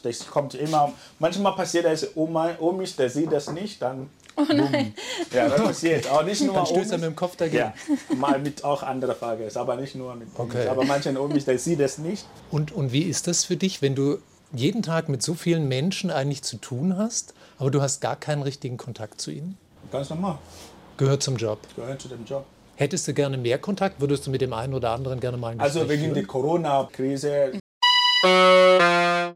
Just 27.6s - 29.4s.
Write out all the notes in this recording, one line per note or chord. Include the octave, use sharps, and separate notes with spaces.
B5
F#3
F3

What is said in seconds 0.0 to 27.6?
Das kommt immer. Manchmal passiert das, Oma, Omis, der sieht das nicht, dann. Oh nein. Ja, das passiert. Auch nicht nur Dann stößt er mit dem Kopf dagegen. Ja, mal mit auch andere Frage ist, aber nicht nur mit. Okay. Aber manche Omis, der sieht das nicht. Und, und wie ist das für dich, wenn du jeden Tag mit so vielen Menschen eigentlich zu tun hast, aber du hast gar keinen richtigen Kontakt zu ihnen? Ganz normal. Gehört zum Job. Gehört zu dem Job. Hättest du gerne mehr Kontakt? Würdest du mit dem einen oder anderen gerne mal ein Gespräch Also wegen der Corona-Krise